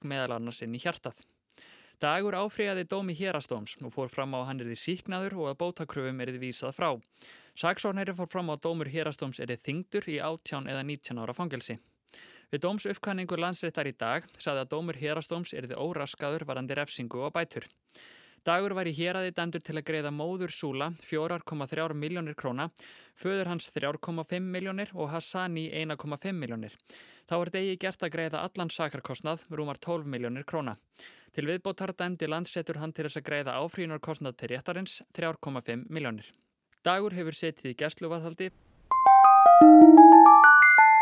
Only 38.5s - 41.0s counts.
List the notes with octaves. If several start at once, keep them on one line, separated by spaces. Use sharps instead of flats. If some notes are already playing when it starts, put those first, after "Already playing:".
C6
G5
D#6
F5
D#4
E4
G#5
A5
D6
F#6
C7
A5